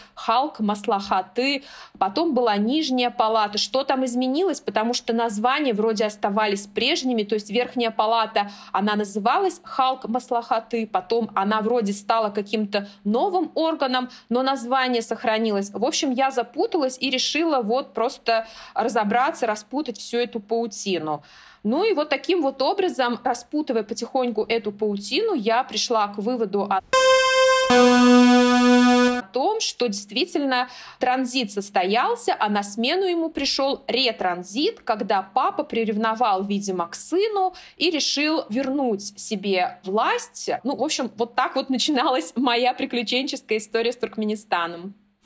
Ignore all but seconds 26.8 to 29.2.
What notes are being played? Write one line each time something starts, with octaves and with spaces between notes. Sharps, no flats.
C5
B3